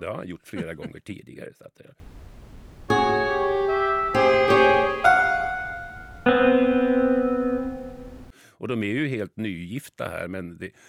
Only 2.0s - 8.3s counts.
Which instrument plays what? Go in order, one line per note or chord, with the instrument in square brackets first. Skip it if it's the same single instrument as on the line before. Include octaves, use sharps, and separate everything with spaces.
[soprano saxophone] F#4 [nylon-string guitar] G#4 [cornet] C#5
[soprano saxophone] G4
[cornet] E5
[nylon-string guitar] G4 [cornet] G#4 [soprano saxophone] C5
[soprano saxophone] G4 [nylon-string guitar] C5 C#5
[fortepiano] F5 F#5
[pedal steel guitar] B3 C4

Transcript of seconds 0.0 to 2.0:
Det har han gjort flera gånger tidigare. Så att,